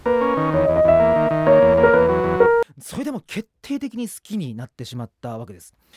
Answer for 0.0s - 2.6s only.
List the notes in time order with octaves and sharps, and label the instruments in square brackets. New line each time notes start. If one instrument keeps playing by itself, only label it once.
[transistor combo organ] A#3 [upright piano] B4
[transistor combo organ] C#4
D#3
[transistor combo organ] E2 [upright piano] C#5
[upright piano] D#5
[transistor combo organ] E2
[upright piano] D#5
[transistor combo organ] E2 [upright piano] E5
[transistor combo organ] A#3
D#3
D#3
[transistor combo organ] A#3 [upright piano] C#5
[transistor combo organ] E2
A#3
[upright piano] A#4
[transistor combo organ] E2 [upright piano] B4
[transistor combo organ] F#3
E2
[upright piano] A#4